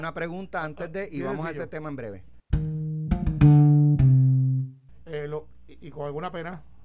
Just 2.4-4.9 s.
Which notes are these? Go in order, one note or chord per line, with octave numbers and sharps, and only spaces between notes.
D#3
F3
D#3
D3
C3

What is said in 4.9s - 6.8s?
eh, lo- y, y con alguna pena,